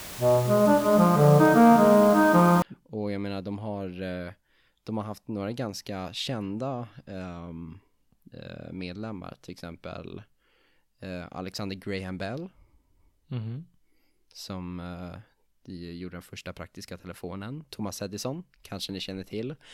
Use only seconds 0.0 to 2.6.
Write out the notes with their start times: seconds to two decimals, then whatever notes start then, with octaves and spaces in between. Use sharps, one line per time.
0.20 B2
0.48 G#3
0.67 D4
0.82 G#3
0.98 F3
1.17 D3
1.40 D#4
1.55 A#3
1.78 G#3
2.14 D#4
2.34 F3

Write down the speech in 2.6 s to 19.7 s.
och jag menar de har, eh, de har haft några ganska kända eh, medlemmar, till exempel Alexander Graham Bell Mhm. som eh, de gjorde den första praktiska telefonen, Thomas Edison, kanske ni känner till.